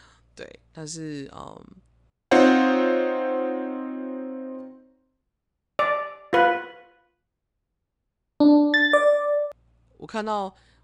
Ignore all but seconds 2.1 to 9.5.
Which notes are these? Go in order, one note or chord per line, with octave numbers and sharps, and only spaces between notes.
C4 D#4 F4 C5 C#5 F#5
D5
F4 B4
D4
A6
D5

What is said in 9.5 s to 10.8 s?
我看到